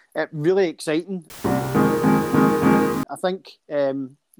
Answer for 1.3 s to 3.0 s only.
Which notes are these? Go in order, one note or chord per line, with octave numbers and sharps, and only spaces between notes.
C2 C3 G3
F2 D#3 G#3
F2 D#3 G#3
F2 D#3 G#3
F2 D#3 G#3